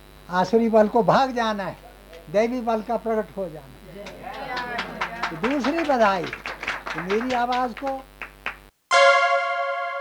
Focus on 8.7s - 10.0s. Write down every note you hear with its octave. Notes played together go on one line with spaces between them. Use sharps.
C#5 F5 C6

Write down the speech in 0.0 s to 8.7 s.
आसुरी बल को भाग जाना है। दैवी बल का प्रकट हो जाना है। तो दूसरी बधाई। तो मेरी आवाज़ को